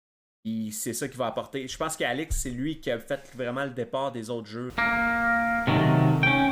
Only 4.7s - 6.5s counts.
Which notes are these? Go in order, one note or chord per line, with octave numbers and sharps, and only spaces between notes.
A#3
C3 D#3 F#3 A3
C#4 G5